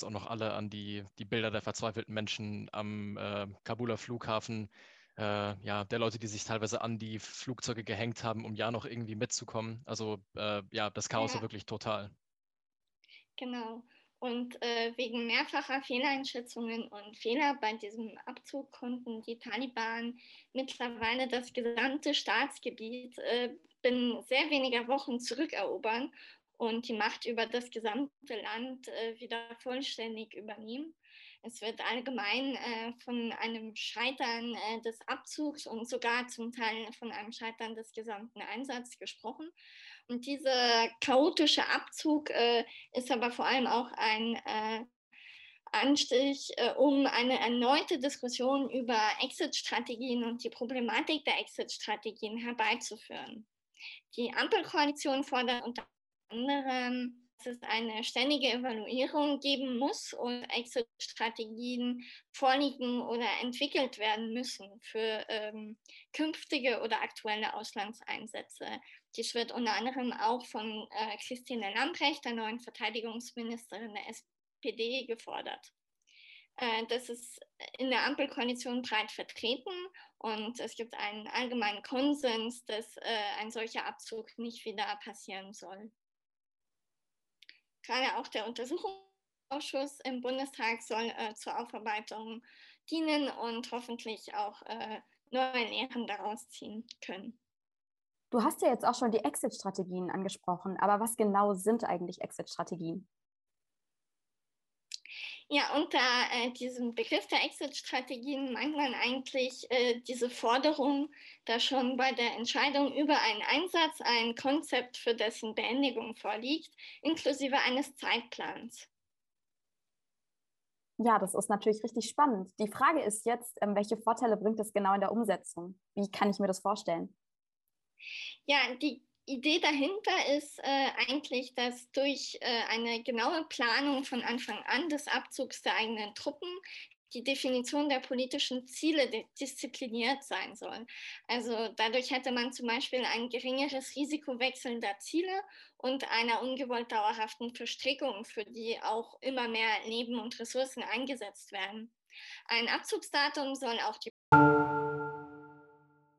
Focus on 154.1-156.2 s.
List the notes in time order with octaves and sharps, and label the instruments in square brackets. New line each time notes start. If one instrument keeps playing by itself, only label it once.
[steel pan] D3 [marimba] A5 F6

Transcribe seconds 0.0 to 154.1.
auch noch alle an die, die Bilder der verzweifelten Menschen am äh, Kabuler Flughafen. Äh, ja, der Leute, die sich teilweise an die Flugzeuge gehängt haben, um ja noch irgendwie mitzukommen. Also äh, ja, das Chaos ja. war wirklich total. Genau. Und äh, wegen mehrfacher Fehleinschätzungen und Fehler bei diesem Abzug konnten die Taliban mittlerweile das gesamte Staatsgebiet äh, binnen sehr weniger Wochen zurückerobern und die Macht über das gesamte Land äh, wieder vollständig übernehmen. Es wird allgemein äh, von einem Scheitern äh, des Abzugs und sogar zum Teil von einem Scheitern des gesamten Einsatzes gesprochen. Und dieser chaotische Abzug äh, ist aber vor allem auch ein äh, Anstich, äh, um eine erneute Diskussion über Exit-Strategien und die Problematik der Exit-Strategien herbeizuführen. Die Ampelkoalition fordert unter anderem dass es eine ständige Evaluierung geben muss und Exit-Strategien vorliegen oder entwickelt werden müssen für ähm, künftige oder aktuelle Auslandseinsätze. Dies wird unter anderem auch von äh, Christine Lambrecht, der neuen Verteidigungsministerin der SPD, gefordert. Äh, das ist in der Ampelkoalition breit vertreten und es gibt einen allgemeinen Konsens, dass äh, ein solcher Abzug nicht wieder passieren soll. Gerade auch der Untersuchungsausschuss im Bundestag soll äh, zur Aufarbeitung dienen und hoffentlich auch äh, neue Lehren daraus ziehen können. Du hast ja jetzt auch schon die Exit-Strategien angesprochen, aber was genau sind eigentlich Exit-Strategien? Ja, unter äh, diesem Begriff der Exit-Strategien meint man eigentlich äh, diese Forderung, dass schon bei der Entscheidung über einen Einsatz ein Konzept für dessen Beendigung vorliegt, inklusive eines Zeitplans. Ja, das ist natürlich richtig spannend. Die Frage ist jetzt, ähm, welche Vorteile bringt es genau in der Umsetzung? Wie kann ich mir das vorstellen? Ja, die Idee dahinter ist äh, eigentlich, dass durch äh, eine genaue Planung von Anfang an des Abzugs der eigenen Truppen die Definition der politischen Ziele diszipliniert sein soll. Also dadurch hätte man zum Beispiel ein geringeres Risiko wechselnder Ziele und einer ungewollt dauerhaften Verstrickung, für die auch immer mehr Leben und Ressourcen eingesetzt werden. Ein Abzugsdatum soll auch die